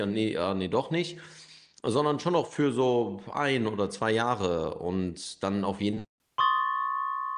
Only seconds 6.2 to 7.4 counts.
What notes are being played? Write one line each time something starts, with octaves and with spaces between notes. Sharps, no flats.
C6 C#6 D#6 A6